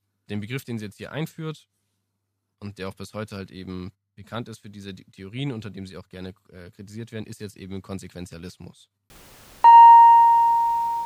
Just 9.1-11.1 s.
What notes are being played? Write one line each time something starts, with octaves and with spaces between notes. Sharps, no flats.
A#5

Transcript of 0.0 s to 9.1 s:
Den Begriff, den sie jetzt hier einführt und der auch bis heute halt eben bekannt ist für diese Theorien, unter dem sie auch gerne äh, kritisiert werden, ist jetzt eben Konsequenzialismus.